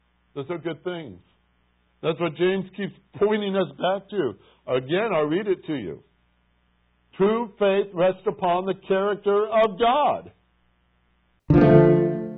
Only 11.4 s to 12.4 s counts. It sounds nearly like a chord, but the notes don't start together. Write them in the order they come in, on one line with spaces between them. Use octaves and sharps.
D3 F3 B3 A3